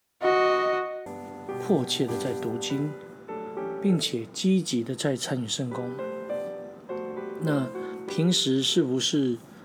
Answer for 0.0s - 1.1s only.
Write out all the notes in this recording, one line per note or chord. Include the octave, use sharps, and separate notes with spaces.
F#4 D#5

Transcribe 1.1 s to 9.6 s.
迫切的在读经，并且积极的在参与圣工？那平时是不是